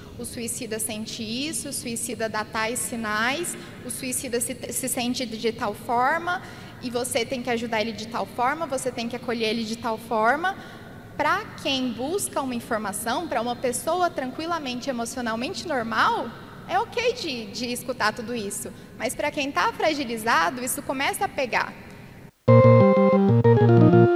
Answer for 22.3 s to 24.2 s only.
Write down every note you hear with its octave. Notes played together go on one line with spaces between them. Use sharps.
A#2 C5
A#2
G3
G3
G3
A#2
A#2 A#4
G#4
A#2
F4
F3 D#4
A#2 F4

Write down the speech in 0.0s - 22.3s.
o suicida sente isso, o suicida dá tais sinais, o suicida se, se sente de tal forma, e você tem que ajudar ele de tal forma, você tem que acolher ele de tal forma. Para quem busca uma informação, para uma pessoa tranquilamente, emocionalmente normal, é ok de, de escutar tudo isso. Mas para quem está fragilizado, isso começa a pegar.